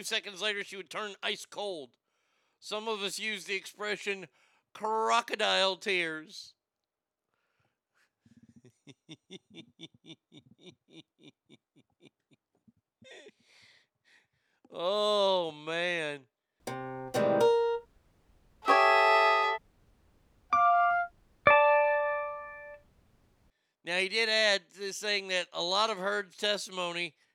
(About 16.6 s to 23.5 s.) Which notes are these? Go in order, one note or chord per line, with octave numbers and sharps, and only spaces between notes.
C3
A2 C3 D#3 E3 G3 G#3
A#4
G4 A4 C#5 E5 G#5 D#6
F5 D6
D5 A5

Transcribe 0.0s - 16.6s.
seconds later she would turn ice cold. Some of us used the expression crocodile tears. oh man.